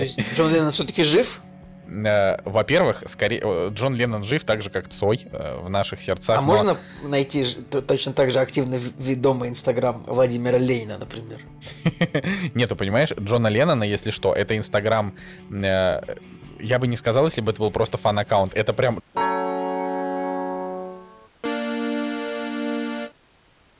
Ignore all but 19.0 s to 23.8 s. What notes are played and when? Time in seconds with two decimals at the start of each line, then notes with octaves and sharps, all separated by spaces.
19.17 F#3 A3 C#4 C#5 A#5
21.44 A#3 D4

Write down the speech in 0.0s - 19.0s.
есть Джон Леннон все-таки жив? Э, во-первых, скорее Джон Леннон жив так же, как Цой э, в наших сердцах. А но... можно найти точно так же активно ведомый Инстаграм Владимира Ленина, например? Нету, понимаешь, Джона Леннона, если что, это Инстаграм э, я бы не сказал, если бы это был просто фан-аккаунт. Это прям